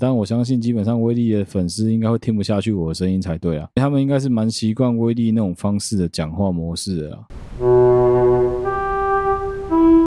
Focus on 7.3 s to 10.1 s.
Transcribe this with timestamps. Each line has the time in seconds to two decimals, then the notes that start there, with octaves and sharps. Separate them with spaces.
7.54 B2
8.63 G4
9.71 E4